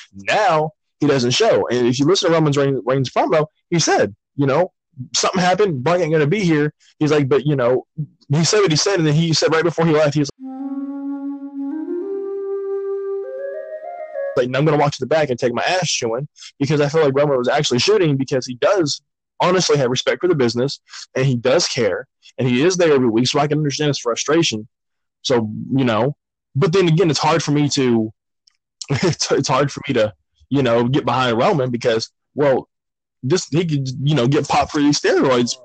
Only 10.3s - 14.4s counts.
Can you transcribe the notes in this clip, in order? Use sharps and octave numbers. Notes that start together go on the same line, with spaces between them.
C4
C#4
C#4
D#4
F4
G4
C5
C#5
D#5
D#5
F5
D#5
C#5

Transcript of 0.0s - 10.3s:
Now he doesn't show. And if you listen to Roman's Reigns, Reigns promo, he said, you know, something happened. Brock ain't going to be here. He's like, but you know, he said what he said, and then he said right before he left, he was